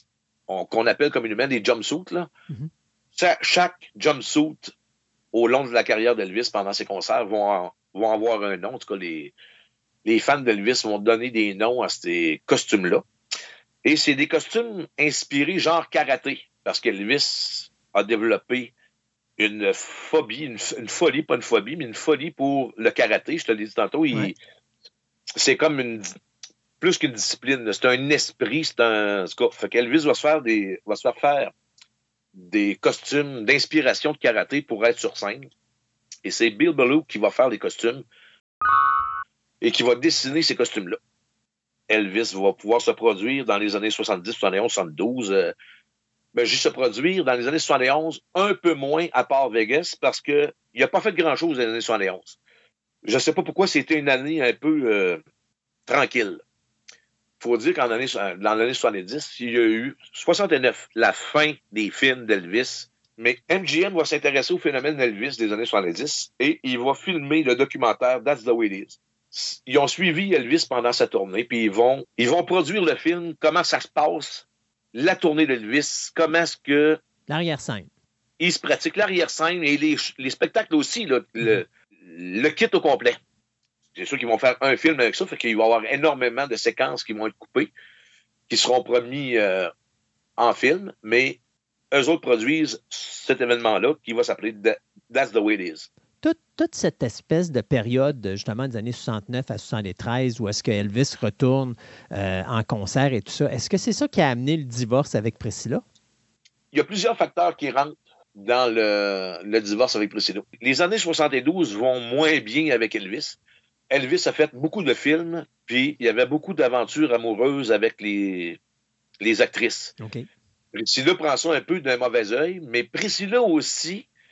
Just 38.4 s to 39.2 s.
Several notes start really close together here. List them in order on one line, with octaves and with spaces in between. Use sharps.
D#6 F#6 C#6 E6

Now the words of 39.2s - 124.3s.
et qui va dessiner ces costumes-là. Elvis va pouvoir se produire dans les années 70, 71, 72. Euh, ben, juste se produire dans les années 71, un peu moins à part Vegas, parce que il a pas fait grand-chose dans les années 71. Je sais pas pourquoi c'était une année un peu euh, tranquille. faut dire qu'en l'année 70, il y a eu 69, la fin des films d'Elvis. Mais MGM va s'intéresser au phénomène d'Elvis des années 70 et il va filmer le documentaire That's the Way It Is ils ont suivi Elvis pendant sa tournée, puis ils vont, ils vont produire le film, comment ça se passe, la tournée d'Elvis, comment est-ce que L'arrière-scène. il se pratique l'arrière-scène et les, les spectacles aussi, le, le kit au complet. C'est sûr qu'ils vont faire un film avec ça, fait qu'il va y avoir énormément de séquences qui vont être coupées, qui seront promis euh, en film, mais eux autres produisent cet événement-là qui va s'appeler That- That's the Way It Is. Toute, toute cette espèce de période, justement, des années 69 à 73, où est-ce que Elvis retourne euh, en concert et tout ça, est-ce que c'est ça qui a amené le divorce avec Priscilla? il y a plusieurs facteurs qui rentrent dans le, le divorce avec Priscilla. Les années 72 vont moins bien avec Elvis. Elvis a fait beaucoup de films, puis il y avait beaucoup d'aventures amoureuses avec les, les actrices. Priscilla prend ça un peu d'un mauvais œil, mais Priscilla aussi